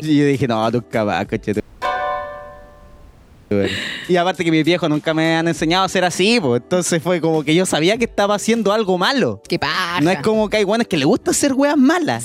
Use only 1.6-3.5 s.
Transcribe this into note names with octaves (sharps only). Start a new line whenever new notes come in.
B3 C5 D5 F#5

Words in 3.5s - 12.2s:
eh". Y aparte que mis viejos nunca me han enseñado a ser así, pues. Entonces fue como que yo sabía que estaba haciendo algo malo. Qué paja. No es como que hay buenas que le gusta hacer weas malas.